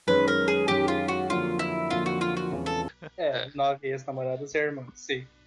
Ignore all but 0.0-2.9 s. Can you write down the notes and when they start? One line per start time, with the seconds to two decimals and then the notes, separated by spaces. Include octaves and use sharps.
0.07 F#2 D#3 G#3 C#4 B4
0.28 A#4
0.48 G#4
0.68 F#2 D#3 G#3 C#4 G4
0.88 F4
1.08 F#4
1.29 F2 D3 F#3 A#3 F4
1.59 E4
1.90 F2 D3 F#3 A#3 F4
2.06 F#4
2.21 F4
2.37 F#4
2.52 E2 C#3 F3 G#3 C4
2.66 A4